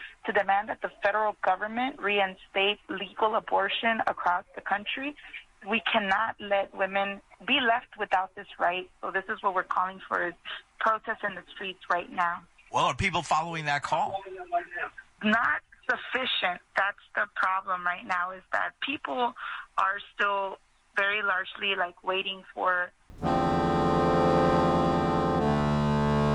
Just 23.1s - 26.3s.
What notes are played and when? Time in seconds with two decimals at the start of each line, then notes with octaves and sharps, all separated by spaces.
23.21 E2 D3 F3 A3 C4
25.39 D2 D3 A3